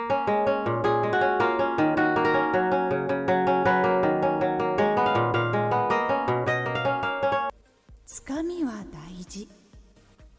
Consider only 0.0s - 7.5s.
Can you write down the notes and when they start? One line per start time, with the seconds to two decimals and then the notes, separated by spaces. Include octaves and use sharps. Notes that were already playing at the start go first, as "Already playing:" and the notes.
Already playing: A#3
0.10 C#4
0.27 G#3
0.47 C#4
0.66 A#2
0.84 A#2 G#4
1.03 G#3
1.13 F#4
1.21 C#4
1.40 A#3 F4
1.59 C#4
1.78 D#3
1.97 D#3 F#4
2.16 A#3
2.25 A#4
2.34 C#4
2.54 F#3
2.72 C#4
2.91 C#3
3.09 C#3
3.28 F#3
3.47 C#4
3.65 F#3 B4
3.84 A#3
4.03 D#3
4.22 C#4
4.41 F#3
4.60 A#3
4.78 G#3 C#5
4.97 B3
5.06 F5
5.15 A#2
5.34 A#2 F5
5.53 G#3
5.71 B3
5.90 A#3 D#5
6.09 C#4
6.28 B2
6.46 B2 D#5
6.66 A#3
6.75 F5
6.85 C#4
7.03 A#3 F5
7.23 C#4
7.32 C#5